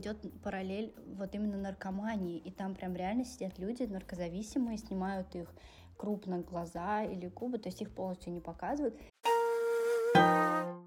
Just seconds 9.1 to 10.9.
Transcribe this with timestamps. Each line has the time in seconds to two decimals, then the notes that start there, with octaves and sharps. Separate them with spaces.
9.25 A#4 A#5
10.15 F3 D#4 B4 G5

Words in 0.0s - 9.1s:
идет параллель вот именно наркомании. И там прям реально сидят люди наркозависимые, снимают их крупно глаза или губы, то есть их полностью не показывают,